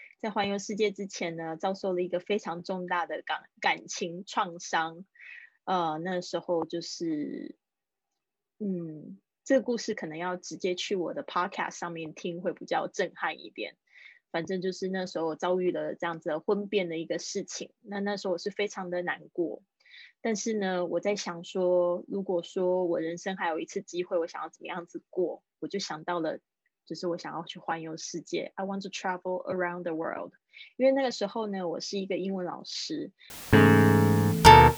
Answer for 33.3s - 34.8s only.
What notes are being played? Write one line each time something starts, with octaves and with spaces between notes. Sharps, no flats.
E2 G#2 C#3 A3
D#2 B2 A4 A#4